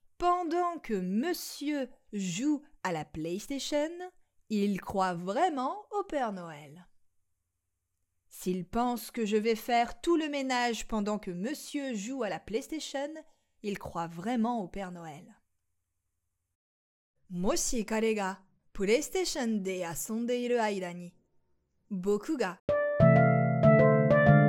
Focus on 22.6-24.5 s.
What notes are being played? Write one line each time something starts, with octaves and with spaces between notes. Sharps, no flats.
D5
C3 E3 A3 E5
F5
D3 A3 E5
C5
D5
D3 G#3 F5